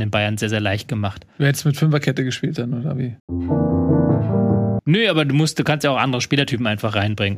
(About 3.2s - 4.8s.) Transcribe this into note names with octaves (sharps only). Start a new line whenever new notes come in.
F2
E3 A#3 D4
F2
E3 A#3 D4
A2
G3 A#3
A2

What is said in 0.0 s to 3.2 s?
den Bayern sehr, sehr leicht gemacht. Du hättest mit Fünferkette gespielt dann, oder wie?